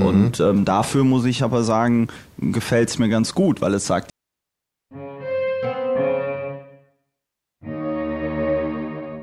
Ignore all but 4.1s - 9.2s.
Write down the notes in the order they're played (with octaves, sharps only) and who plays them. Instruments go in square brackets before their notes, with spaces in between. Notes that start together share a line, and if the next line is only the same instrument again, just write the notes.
[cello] C#3
C5
[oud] B3 C4
[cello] C#3
[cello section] D#2 D#4 C#5